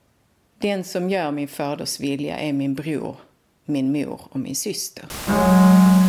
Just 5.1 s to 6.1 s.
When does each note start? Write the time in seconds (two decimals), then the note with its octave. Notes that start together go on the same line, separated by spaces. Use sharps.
5.26 F#3 G#3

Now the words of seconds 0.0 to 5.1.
den som gör min faders vilja är min bror, min mor och min syster.